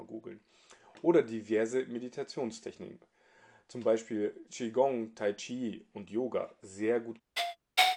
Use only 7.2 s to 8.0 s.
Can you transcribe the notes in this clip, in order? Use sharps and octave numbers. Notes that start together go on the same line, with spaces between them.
F5
F#5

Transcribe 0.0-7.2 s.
mal googeln. Oder diverse Meditationstechniken. Zum Beispiel Qigong, Tai Chi und Yoga. Sehr gut